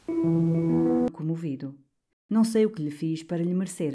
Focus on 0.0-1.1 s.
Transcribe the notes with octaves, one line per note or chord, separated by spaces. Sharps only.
E4
E3
E3
E4
B3
B3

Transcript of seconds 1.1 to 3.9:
comovido. Não sei o que lhe fiz para lhe merecer